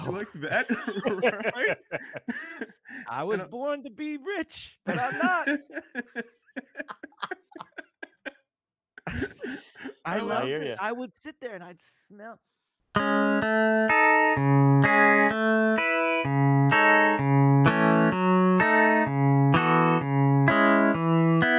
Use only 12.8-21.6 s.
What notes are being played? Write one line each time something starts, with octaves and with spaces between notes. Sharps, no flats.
G#3 C#4
A3
D#4 A4
C#3
G#3 C#4 G#4
A3
E4 B4
C#3
G#3 D#4 A4 C#5
C#3
E3 A3 C#4
F#3
A3 D#4 A4
C#3
E3 B3 F#4 A4
C#3
G#3 C#4 E4
E3
B3 E4